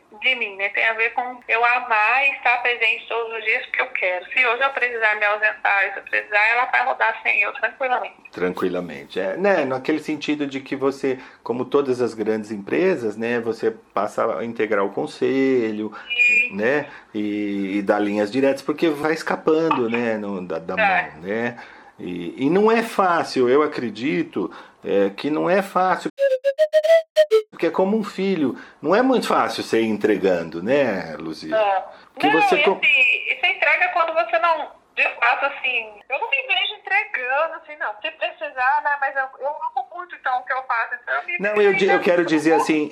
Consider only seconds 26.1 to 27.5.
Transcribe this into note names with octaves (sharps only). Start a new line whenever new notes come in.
C#5
C5
C#5
D#5
D#5
D#5
E5
D#5
A4